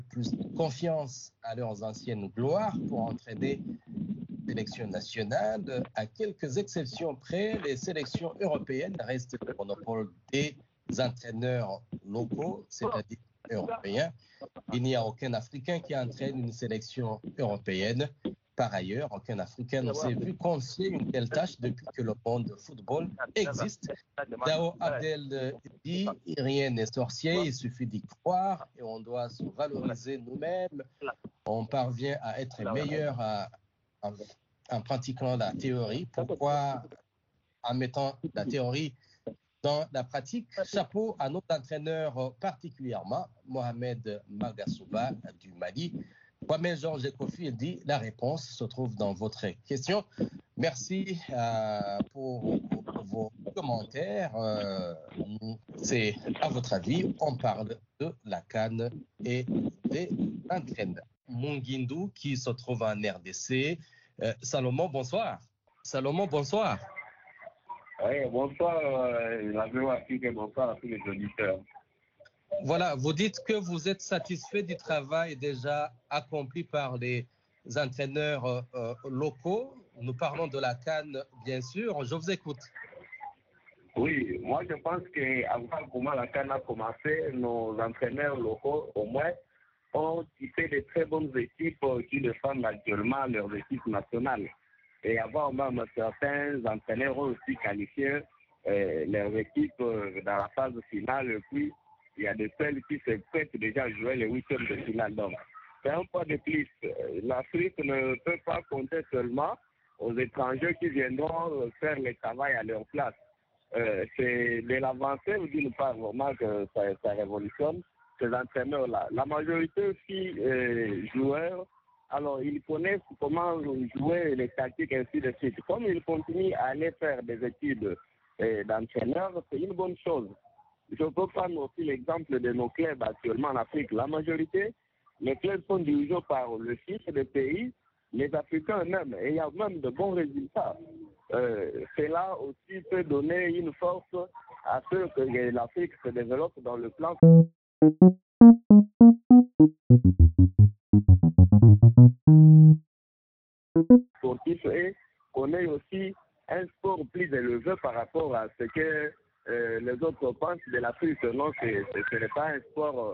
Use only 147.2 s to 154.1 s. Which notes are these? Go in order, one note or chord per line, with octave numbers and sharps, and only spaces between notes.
E3
D#3
F#3
A#3
G#3
A#3
B3
D#3
B2
F#2
E2
F#2
G#2
G#2
F#2
E2
F#2
G#2
A#2
G#2
A#2
B2
D#3
E3
B3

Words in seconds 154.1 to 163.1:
sportif et qu'on ait aussi un sport plus élevé par rapport à ce que euh, les autres pensent de l'Afrique. Non, ce n'est pas un sport